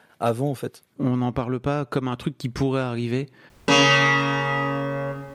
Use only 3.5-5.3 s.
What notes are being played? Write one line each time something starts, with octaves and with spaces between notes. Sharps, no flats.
C#3 A#3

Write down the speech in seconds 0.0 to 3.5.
avant en fait on n'en parle pas comme un truc qui pourrait arriver